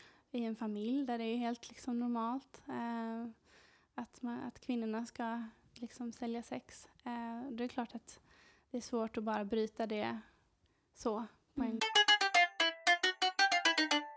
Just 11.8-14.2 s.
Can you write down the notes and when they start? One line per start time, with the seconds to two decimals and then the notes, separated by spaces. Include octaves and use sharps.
11.81 A4
11.95 G#4
12.08 G#4
12.21 G4
12.34 F4
12.60 E4
12.87 F4
13.03 F#4
13.22 F#4
13.39 G4
13.52 F4
13.65 E4
13.78 D#4
13.91 D4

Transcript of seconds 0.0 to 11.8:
i en familj där det är helt liksom normalt eh, att, man, att kvinnorna ska liksom sälja sex. Eh, det är klart att det är svårt att bara bryta det så på en Mm.